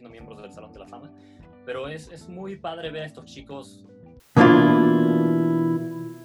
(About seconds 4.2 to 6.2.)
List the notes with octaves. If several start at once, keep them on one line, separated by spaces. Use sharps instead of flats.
B2 E3 A#3 D4 E4 F4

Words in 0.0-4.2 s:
siendo miembros del Salón de la Fama, pero es, es muy padre ver a estos chicos,